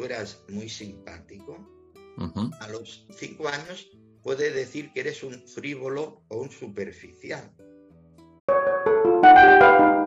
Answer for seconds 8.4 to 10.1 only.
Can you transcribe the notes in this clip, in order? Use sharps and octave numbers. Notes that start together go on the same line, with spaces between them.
C#5
C#5
A4
F4
D#4 F#5
G5
G4
G5
B4 F5
D#4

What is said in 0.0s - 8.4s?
eras muy simpático, a los cinco años puede decir que eres un frívolo o un superficial.